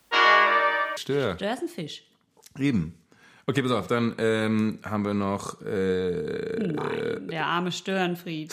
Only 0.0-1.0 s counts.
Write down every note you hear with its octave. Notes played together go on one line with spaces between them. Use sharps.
G#3 D4 E4 F#4 A#4
D#4 D5